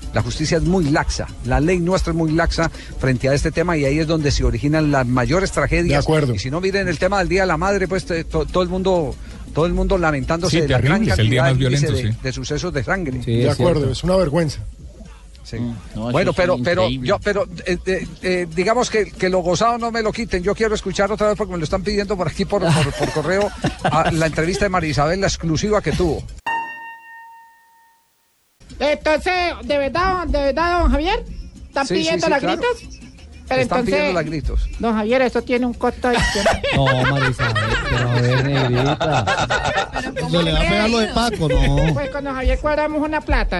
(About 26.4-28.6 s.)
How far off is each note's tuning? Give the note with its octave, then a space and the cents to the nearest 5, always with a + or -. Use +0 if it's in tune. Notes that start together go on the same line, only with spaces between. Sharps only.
A#5 -30